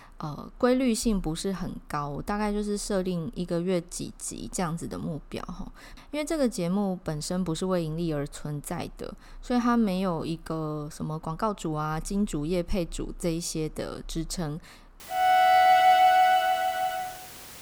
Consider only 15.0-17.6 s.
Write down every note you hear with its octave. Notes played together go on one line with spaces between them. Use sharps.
E5 F#5